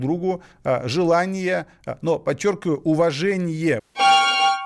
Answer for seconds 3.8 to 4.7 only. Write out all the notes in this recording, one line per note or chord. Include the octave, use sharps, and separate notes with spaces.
G5 C#6 F6